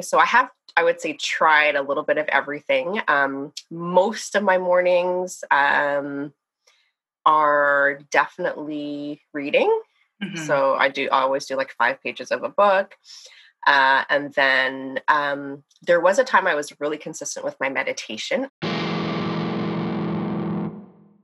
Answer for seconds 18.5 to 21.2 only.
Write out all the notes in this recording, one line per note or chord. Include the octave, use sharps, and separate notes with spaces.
E3 F#3 G#3 A#3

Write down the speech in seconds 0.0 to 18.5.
So I have, I would say, tried a little bit of everything. Um, most of my mornings um, are definitely reading. Mm-hmm. So I do I always do like five pages of a book. Uh, and then um, there was a time I was really consistent with my meditation.